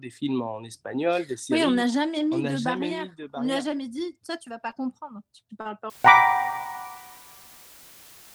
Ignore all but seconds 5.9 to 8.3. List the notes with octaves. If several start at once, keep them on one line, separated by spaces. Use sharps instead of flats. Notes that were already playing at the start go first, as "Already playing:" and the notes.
F#5 G5 A#5 B5 D6